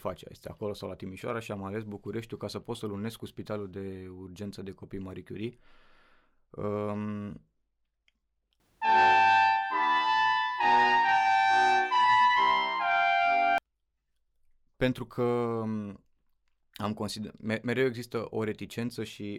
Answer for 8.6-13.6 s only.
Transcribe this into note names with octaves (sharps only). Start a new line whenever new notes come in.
A3 C#4 F#4 G5 A5
A#3 D#4 G4 A5 B5
B3 D#4 F#4 G#5 A#5
G5 A5
B3 D#4 F#4
A5 B5
G3 C4 E4 G4 A#5 C6
F5 G5
B3 D4 G4